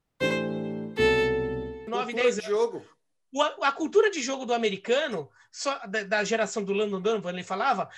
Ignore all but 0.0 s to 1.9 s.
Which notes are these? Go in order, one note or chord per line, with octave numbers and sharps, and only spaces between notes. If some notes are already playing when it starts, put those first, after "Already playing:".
A2 E3 A3 D4 G4 C5
C2 B2 F#3 A4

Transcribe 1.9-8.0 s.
9, 10 anos. jogo. A, cultura de jogo do americano, só da, da, geração do Landon Donovan, ele falava,